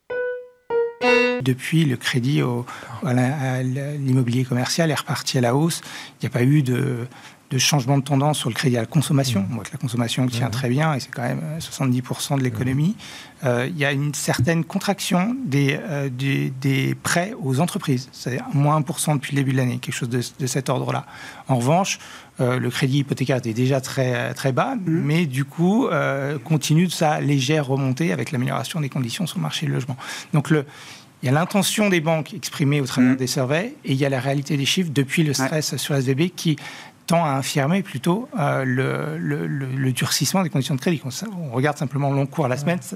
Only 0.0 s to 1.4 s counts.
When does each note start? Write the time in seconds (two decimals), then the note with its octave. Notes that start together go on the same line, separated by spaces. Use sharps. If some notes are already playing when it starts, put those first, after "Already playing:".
0.10 B4
0.70 A#4
1.01 B3 B4
1.08 A#4
1.16 B4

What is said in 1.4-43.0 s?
Depuis, le crédit au, à l'immobilier commercial est reparti à la hausse. Il n'y a pas eu de, de changement de tendance sur le crédit à la consommation. Mmh. On voit que la consommation tient très bien et c'est quand même 70% de l'économie. Euh, il y a une certaine contraction des, euh, des, des, prêts aux entreprises, c'est-à-dire moins 1% depuis le début de l'année, quelque chose de, de cet ordre-là. En revanche, euh, le crédit hypothécaire était déjà très, très bas, mmh. mais du coup, continue de sa légère remontée avec l'amélioration des conditions sur le marché du logement. Donc, le, il y a l'intention des banques exprimée au travers mmh. des surveys et il y a la réalité des chiffres depuis le stress sur SVB qui tend à infirmer plutôt euh, le, le, durcissement des conditions de crédit. On, regarde simplement le long cours à la semaine,